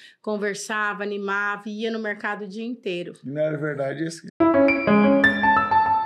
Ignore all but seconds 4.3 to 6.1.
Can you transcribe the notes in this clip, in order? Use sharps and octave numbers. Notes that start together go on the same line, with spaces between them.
E4
C#4
D7
G#3
C#4
A6
A5
E6
A5
A5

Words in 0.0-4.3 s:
conversava, animava ia no mercado o dia inteiro. Não era verdade